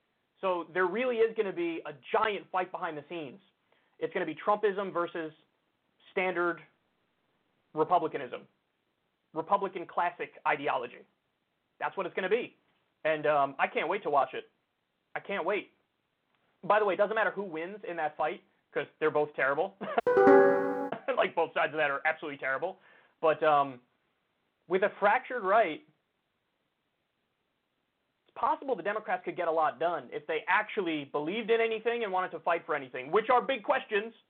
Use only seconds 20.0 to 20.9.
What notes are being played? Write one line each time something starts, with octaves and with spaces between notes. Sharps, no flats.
B4
G4
C#4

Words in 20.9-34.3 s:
like both sides of that are absolutely terrible. But um, with a fractured right, possible the Democrats could get a lot done if they actually believed in anything and wanted to fight for anything, which are big questions,